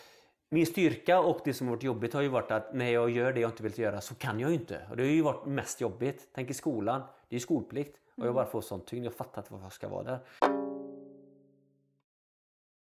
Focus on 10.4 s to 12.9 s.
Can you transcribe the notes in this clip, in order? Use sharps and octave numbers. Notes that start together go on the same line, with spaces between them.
C#3 F#3 G3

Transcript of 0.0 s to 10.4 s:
Min styrka och det som har varit jobbigt har ju varit att när jag gör det jag inte vill göra så kan jag ju inte. Och det har ju varit mest jobbigt. Tänk i skolan, det är ju skolplikt. Och jag bara får sån tyngd, jag fattar inte varför jag ska vara där.